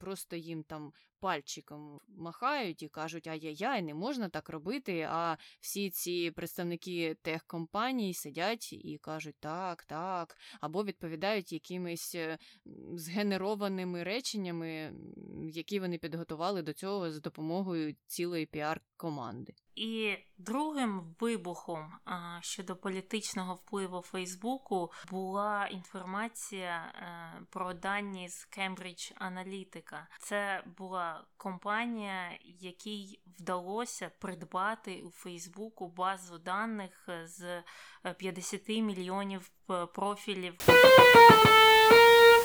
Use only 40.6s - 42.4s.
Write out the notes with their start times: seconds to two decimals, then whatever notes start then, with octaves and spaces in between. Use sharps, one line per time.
40.69 B4
40.84 C5
40.99 B4
41.15 A#4
41.30 A4
41.45 A4
41.92 A#4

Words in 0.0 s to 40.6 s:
просто їм там пальчиком махають і кажуть, ай-яй-яй, не можна так робити. А всі ці представники техкомпаній сидять і кажуть так, так, або відповідають якимись е, згенерованими реченнями, які вони підготували до цього за допомогою цілої піар-команди. І другим вибухом щодо політичного впливу Фейсбуку була інформація е, про дані з Cambridge Analytica. Це була компанія, якій вдалося придбати у Фейсбуку базу даних з 50 мільйонів е, профілів